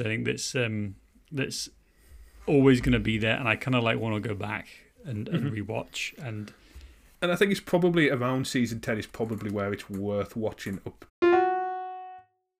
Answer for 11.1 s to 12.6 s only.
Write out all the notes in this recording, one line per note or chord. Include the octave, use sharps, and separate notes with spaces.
F4
F#4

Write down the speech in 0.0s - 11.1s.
I think that's um, that's always going to be there, and I kind of like want to go back and, and Mhm. rewatch. And And I think it's probably around season 10 is probably where it's worth watching up